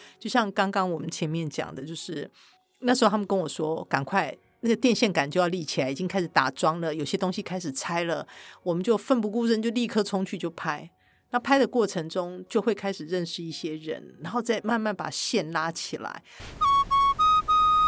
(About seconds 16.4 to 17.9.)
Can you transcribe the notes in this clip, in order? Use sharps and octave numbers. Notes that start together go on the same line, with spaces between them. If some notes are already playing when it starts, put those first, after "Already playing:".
D#6
C#6
C#6
D#6
D#6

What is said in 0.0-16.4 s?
就像刚刚我们前面讲的，就是那时候他们跟我说，赶快那个电线杆就要立起来，已经开始打桩了，有些东西开始拆了，我们就奋不顾身就立刻冲去就拍。那拍的过程中，就会开始认识一些人，然后再慢慢把线拉起来，